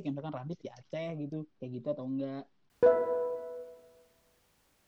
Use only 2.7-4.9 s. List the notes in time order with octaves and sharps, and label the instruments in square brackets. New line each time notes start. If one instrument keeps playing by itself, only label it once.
[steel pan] B4 E5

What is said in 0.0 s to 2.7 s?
Kayak misalkan Radit di Aceh gitu, kayak gitu atau enggak?